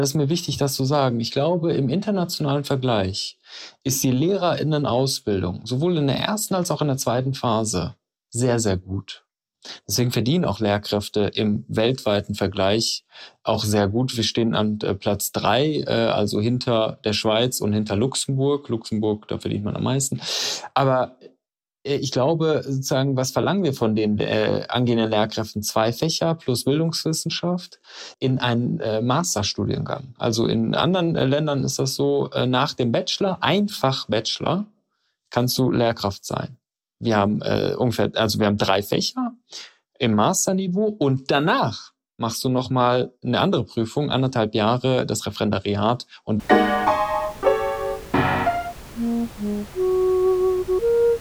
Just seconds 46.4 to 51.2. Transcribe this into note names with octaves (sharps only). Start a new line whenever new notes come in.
G#3 A#3 D#4 D5 F#5 A#6
D#5 G#5 A5 C6 C#6
G4 A4 C#5
F#1 B1 F#2
F5
A#3
G#3
F#4
F#4
A#4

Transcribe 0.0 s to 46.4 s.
das ist mir wichtig, das zu sagen. Ich glaube, im internationalen Vergleich ist die Lehrerinnenausbildung sowohl in der ersten als auch in der zweiten Phase sehr, sehr gut. Deswegen verdienen auch Lehrkräfte im weltweiten Vergleich auch sehr gut. Wir stehen an äh, Platz drei, äh, also hinter der Schweiz und hinter Luxemburg. Luxemburg, da verdient man am meisten. Aber äh, ich glaube, sozusagen, was verlangen wir von den äh, angehenden Lehrkräften? Zwei Fächer plus Bildungswissenschaft in einen äh, Masterstudiengang. Also in anderen äh, Ländern ist das so, äh, nach dem Bachelor, einfach Bachelor, kannst du Lehrkraft sein. Wir haben äh, ungefähr, also wir haben drei Fächer im Masterniveau und danach machst du nochmal eine andere Prüfung, anderthalb Jahre das Referendariat und